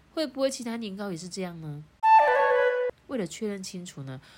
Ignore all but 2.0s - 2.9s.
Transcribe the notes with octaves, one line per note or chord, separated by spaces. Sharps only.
A5
D5
B4
C#5
B4